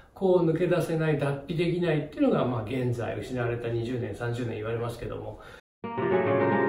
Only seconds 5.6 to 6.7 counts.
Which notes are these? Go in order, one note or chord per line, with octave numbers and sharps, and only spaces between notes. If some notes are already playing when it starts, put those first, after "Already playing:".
A#3
C3 F3
F#3 A3 G#4 E5
A#2 C#3 F5
G#3 A4 A#4 C5
C3 G#3 F4